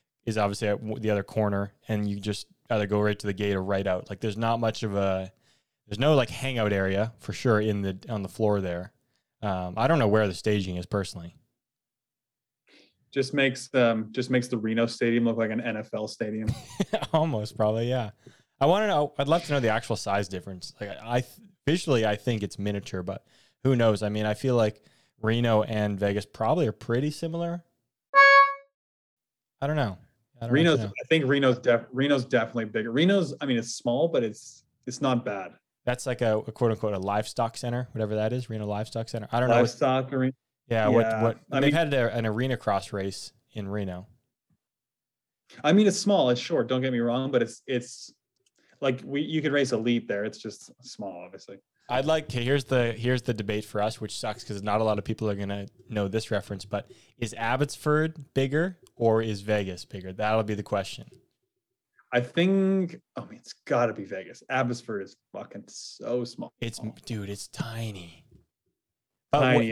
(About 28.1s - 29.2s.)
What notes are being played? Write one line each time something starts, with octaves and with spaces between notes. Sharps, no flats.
C#5